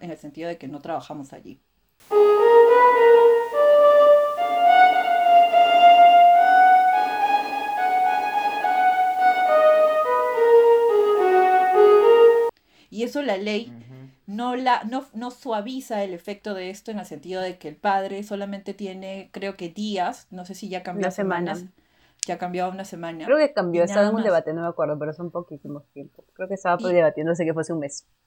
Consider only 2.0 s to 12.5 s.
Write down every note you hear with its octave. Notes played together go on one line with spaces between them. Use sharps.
G#4
A#4
B4
A#4
D5
D5
F5
F#5
F5
F5
F5
F#5
G#5
G#5
F#5
G#5
G#5
F#5
F#5
D#5
B4
A#4
G#4
F#4
G#4
A#4